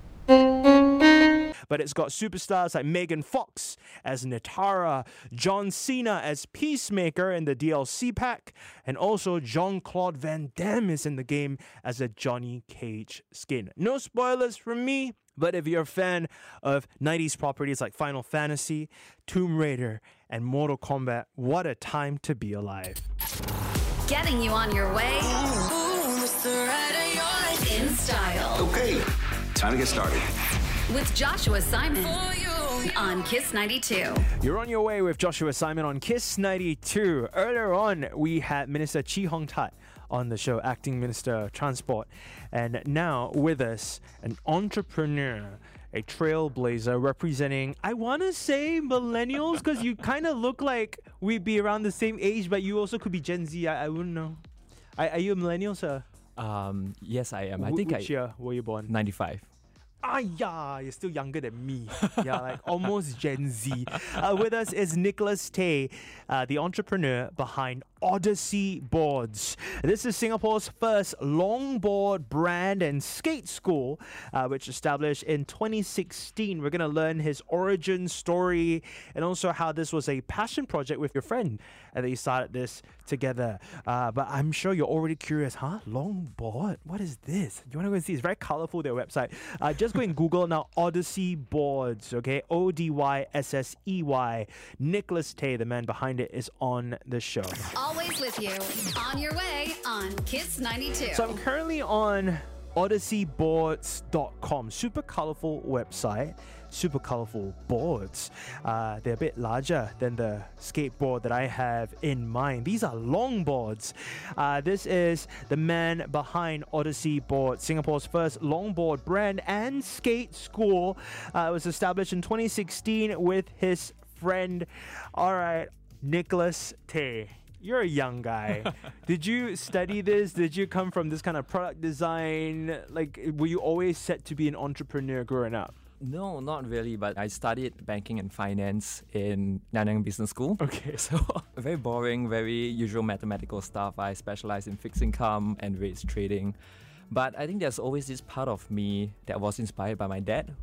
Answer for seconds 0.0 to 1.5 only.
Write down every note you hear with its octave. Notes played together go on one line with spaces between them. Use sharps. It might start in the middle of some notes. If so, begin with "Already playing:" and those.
C4
C#4
D#4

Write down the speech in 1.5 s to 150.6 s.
But it's got superstars like Megan Fox as Nitara, John Cena as Peacemaker in the DLC pack, and also Jean Claude Van Damme is in the game as a Johnny Cage skin. No spoilers from me. But if you're a fan of 90s properties like Final Fantasy, Tomb Raider, and Mortal Kombat, what a time to be alive. Getting you on your way in style Okay, time to get started. with Joshua Simon on Kiss 92. You're on your way with Joshua Simon on Kiss 92. Earlier on, we had Minister Chee Hong Tat on the show, Acting Minister of Transport. And now with us, an entrepreneur, a trailblazer representing, I want to say millennials, because you kind of look like we'd be around the same age, but you also could be Gen Z. I, I wouldn't know. Are, are you a millennial, sir? Um, yes, I am. I Wh- think which I year were you born? 95. Ah, yeah, you're still younger than me. Yeah, like almost Gen Z. Uh, with us is Nicholas Tay, uh, the entrepreneur behind Odyssey Boards. This is Singapore's first longboard brand and skate school, uh, which established in 2016. We're going to learn his origin story and also how this was a passion project with your friend and that you started this together. Uh, but I'm sure you're already curious, huh? Longboard? What is this? You want to go and see? It's very colorful, their website. Uh, just go and Google now Odyssey Boards, okay? O D Y S S E Y. Nicholas Tay, the man behind it, is on the show. Always with you. On your way on Kiss 92. So I'm currently on odysseyboards.com. Super colorful website, super colorful boards. Uh, they're a bit larger than the skateboard that I have in mind. These are long boards. Uh, this is the man behind Odyssey Board, Singapore's first longboard brand and skate school. Uh, it was established in 2016 with his friend. All right, Nicholas Tay you're a young guy. Did you study this? Did you come from this kind of product design? Like, were you always set to be an entrepreneur growing up? No, not really, but I studied banking and finance in Nanyang Business School. Okay. So, very boring, very usual mathematical stuff. I specialize in fixed income and rates trading. But I think there's always this part of me that was inspired by my dad,